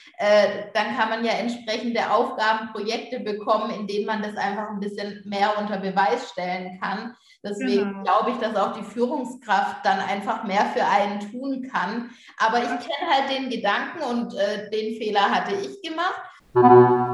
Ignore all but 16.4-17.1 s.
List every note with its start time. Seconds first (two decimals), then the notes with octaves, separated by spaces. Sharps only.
16.56 B2
16.63 B3
16.70 B2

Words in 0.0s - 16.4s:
Äh, dann kann man ja entsprechende Aufgaben, Projekte bekommen, in denen man das einfach ein bisschen mehr unter Beweis stellen kann. Deswegen genau. glaube ich, dass auch die Führungskraft dann einfach mehr für einen tun kann. Aber ich kenne halt den Gedanken und äh, den Fehler hatte ich gemacht,